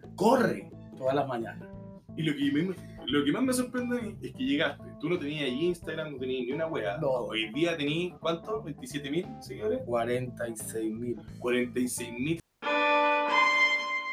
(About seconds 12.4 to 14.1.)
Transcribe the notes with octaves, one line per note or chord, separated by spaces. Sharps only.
D4 B4
C6